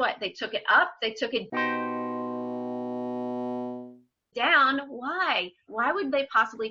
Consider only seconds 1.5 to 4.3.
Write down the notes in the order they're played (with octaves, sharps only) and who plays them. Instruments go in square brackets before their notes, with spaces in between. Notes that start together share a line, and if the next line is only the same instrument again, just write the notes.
[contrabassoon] B2 [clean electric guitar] D#4 G4 C5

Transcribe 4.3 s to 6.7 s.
down. Why? Why would they possibly